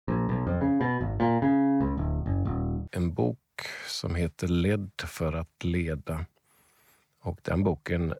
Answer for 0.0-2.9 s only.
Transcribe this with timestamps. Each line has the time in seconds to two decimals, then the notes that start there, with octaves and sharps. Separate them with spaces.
0.08 A#1
0.29 B1
0.47 F2
0.61 C#3
0.81 B2
1.01 G#1
1.20 A#2
1.42 C#3
1.81 C#2
1.98 D1
2.26 F#1
2.45 D#1